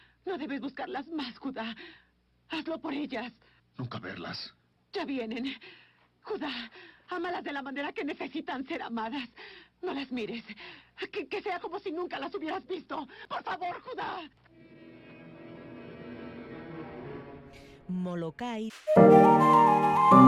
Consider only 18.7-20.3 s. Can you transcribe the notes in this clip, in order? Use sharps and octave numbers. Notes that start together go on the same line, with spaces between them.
D#5
D#3 G3 A#3 F5
G5
A#5
C6
A#5
G#5
G#5
C6
C3 G3 D6